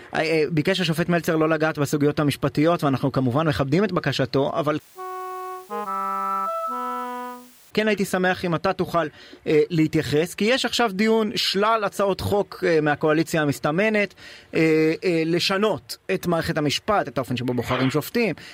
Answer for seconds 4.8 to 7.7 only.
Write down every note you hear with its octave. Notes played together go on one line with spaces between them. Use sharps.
F#4
G#3 A#4
G3 E6
E5
B3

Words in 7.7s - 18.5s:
כן הייתי שמח אם אתה תוכל אה, להתייחס כי יש עכשיו דיון שלל הצעות חוק אה, מהקואליציה המסתמנת אה, אה, לשנות את מערכת המשפט את האופן שבו בוחרים שופטים